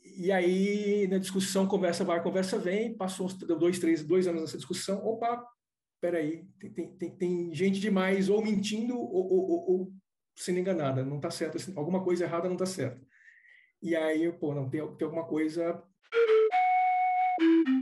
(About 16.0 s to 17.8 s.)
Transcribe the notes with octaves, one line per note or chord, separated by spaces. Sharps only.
A#4
A4
F#5
E4
C4